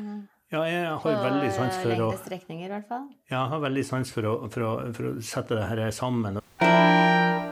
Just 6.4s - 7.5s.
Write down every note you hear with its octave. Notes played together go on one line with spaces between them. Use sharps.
F3 D4 E4 A#4 G5